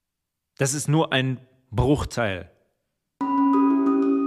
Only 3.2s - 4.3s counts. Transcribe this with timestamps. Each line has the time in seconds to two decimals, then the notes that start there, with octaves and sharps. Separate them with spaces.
3.21 C#4 B5
3.38 C#4
3.53 G4 D#6
3.70 E4
3.86 C#4 D#6
4.02 C#4 D#6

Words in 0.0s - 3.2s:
Das ist nur ein Bruchteil.